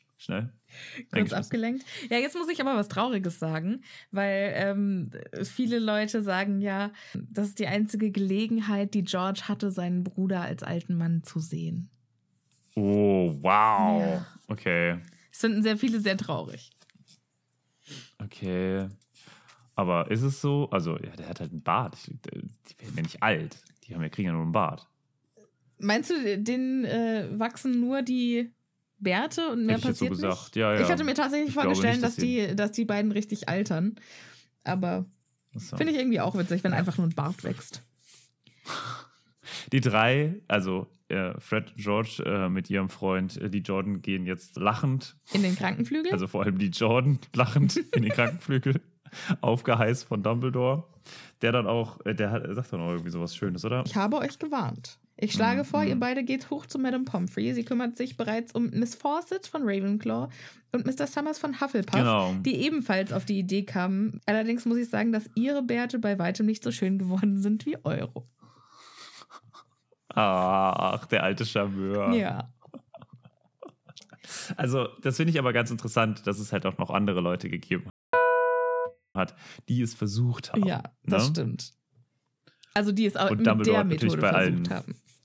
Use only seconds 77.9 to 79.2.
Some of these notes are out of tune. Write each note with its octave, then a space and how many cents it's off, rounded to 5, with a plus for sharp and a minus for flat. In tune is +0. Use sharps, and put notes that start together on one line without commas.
B4 +0 E5 +0